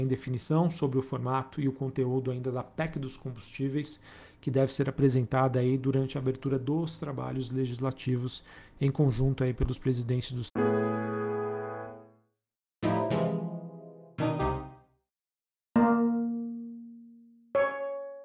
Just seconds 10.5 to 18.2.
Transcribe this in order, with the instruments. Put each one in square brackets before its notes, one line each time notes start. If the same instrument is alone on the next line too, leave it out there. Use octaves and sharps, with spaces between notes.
[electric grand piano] A2 B3 G#4
[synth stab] A2 F3 G3 D#4 E4
C3 E3 F3 G#3
B2 D#3 D4 D#4
C2 C3 D#4 G4
[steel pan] A#3
C#5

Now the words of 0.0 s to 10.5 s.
indefinição sobre o formato e o conteúdo ainda da PEC dos combustíveis, que deve ser apresentada aí durante a abertura dos trabalhos legislativos em conjunto aí pelos presidentes dos